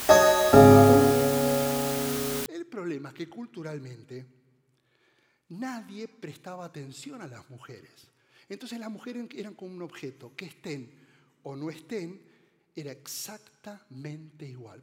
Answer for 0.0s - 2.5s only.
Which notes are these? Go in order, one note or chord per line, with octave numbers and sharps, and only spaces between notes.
F#4 C#5 D#5 A5 D#6
G#1 C#3
B3 C#4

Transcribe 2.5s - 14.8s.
El problema es que culturalmente nadie prestaba atención a las mujeres. Entonces las mujeres eran como un objeto, que estén o no estén, era exactamente igual.